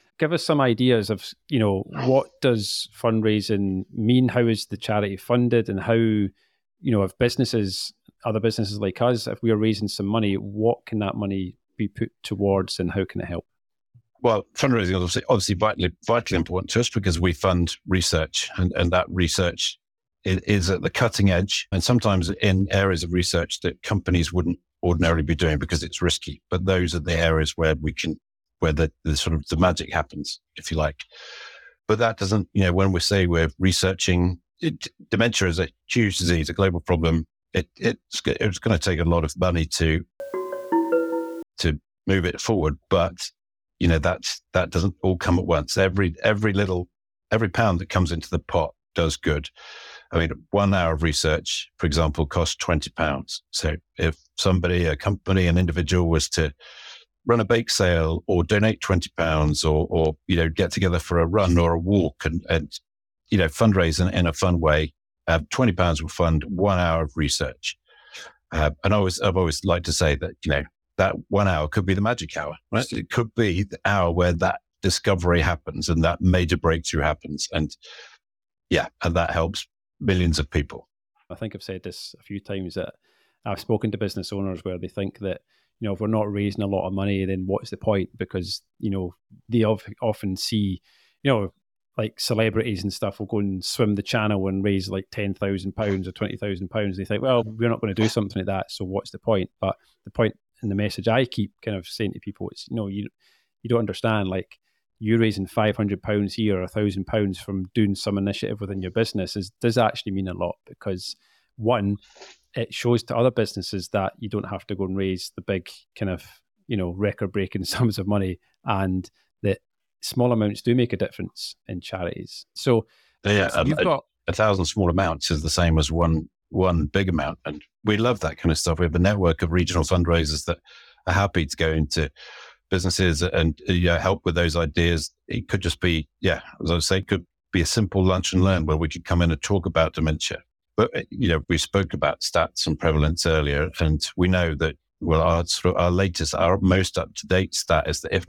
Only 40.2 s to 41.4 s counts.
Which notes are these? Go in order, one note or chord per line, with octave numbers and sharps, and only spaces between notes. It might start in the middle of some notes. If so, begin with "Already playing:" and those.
Already playing: C#5
F#4
C#5
E4
B4
E4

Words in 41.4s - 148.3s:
to move it forward. But, you know, that's, that doesn't all come at once. Every, every little, every pound that comes into the pot does good. I mean, one hour of research, for example, costs 20 pounds. So if somebody, a company, an individual was to run a bake sale or donate 20 pounds or, or, you know, get together for a run or a walk and, and you know, fundraise in, in a fun way, uh, 20 pounds will fund one hour of research. Uh, and I always, I've always liked to say that, you know, that one hour could be the magic hour, right? It could be the hour where that discovery happens and that major breakthrough happens. And yeah, and that helps millions of people. I think I've said this a few times that I've spoken to business owners where they think that you know if we're not raising a lot of money, then what's the point? Because you know they often see you know like celebrities and stuff will go and swim the channel and raise like ten thousand pounds or twenty thousand pounds. They think, well, we're not going to do something like that, so what's the point? But the point and the message I keep kind of saying to people is, you know, you you don't understand like you raising five hundred pounds here or a thousand pounds from doing some initiative within your business is does actually mean a lot because one, it shows to other businesses that you don't have to go and raise the big kind of you know record breaking sums of money and that small amounts do make a difference in charities. So yeah, so um, you've a, got a thousand small amounts is the same as one one big amount, and we love that kind of stuff. We have a network of regional fundraisers that are happy to go into businesses and uh, know, help with those ideas. It could just be, yeah, as I say, it could be a simple lunch and learn where we could come in and talk about dementia. But, uh, you know, we spoke about stats and prevalence earlier, and we know that, well, our sort of our latest, our most up to date stat is that if